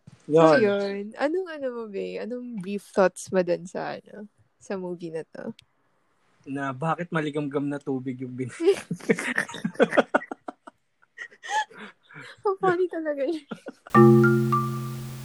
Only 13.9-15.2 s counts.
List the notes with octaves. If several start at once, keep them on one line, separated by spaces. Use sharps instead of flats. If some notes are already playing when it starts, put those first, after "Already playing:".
C3 A3 F4 D6
F6
D6